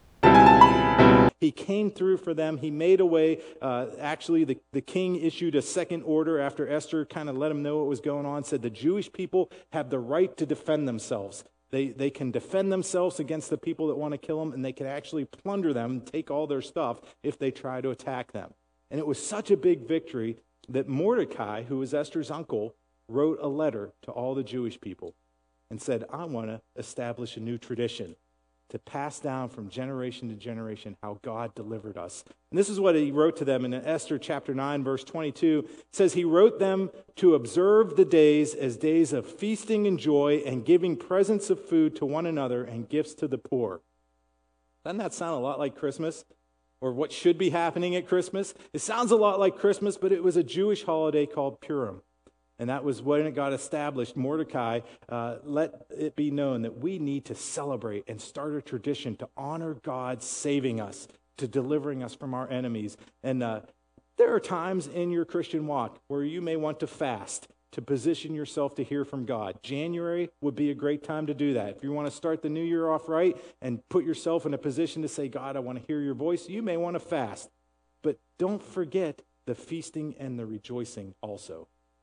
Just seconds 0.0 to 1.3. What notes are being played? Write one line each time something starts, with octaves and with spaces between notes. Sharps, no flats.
C#2 B2 G3 C4 E4 A5
G#5
A5
B5
C#2 B2 G3 C4 E4